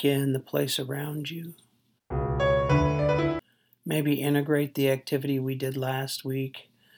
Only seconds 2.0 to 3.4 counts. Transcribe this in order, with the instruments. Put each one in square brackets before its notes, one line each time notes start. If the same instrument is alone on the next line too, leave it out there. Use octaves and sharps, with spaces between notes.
[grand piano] C#2 B2
C#5
D2 D3 B4
D5
B4
E4